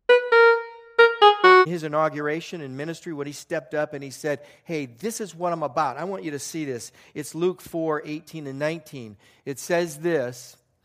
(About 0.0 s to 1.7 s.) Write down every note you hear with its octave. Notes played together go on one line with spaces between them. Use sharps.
B4
A#4
A#4
G#4
F#4